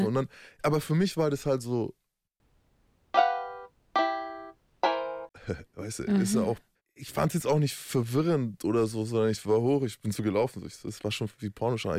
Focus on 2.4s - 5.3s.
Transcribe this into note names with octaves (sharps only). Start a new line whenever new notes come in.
G4 B4 F5 F#5
E4 G4
E3 A#4 C5 G#5 B5